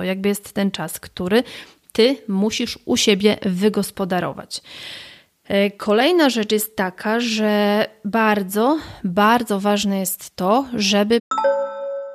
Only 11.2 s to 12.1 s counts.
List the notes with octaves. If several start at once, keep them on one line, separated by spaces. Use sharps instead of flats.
E6
A5
C#5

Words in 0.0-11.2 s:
jakby jest ten czas, który ty musisz u siebie wygospodarować. E, kolejna rzecz jest taka, że bardzo, bardzo ważne jest to, żeby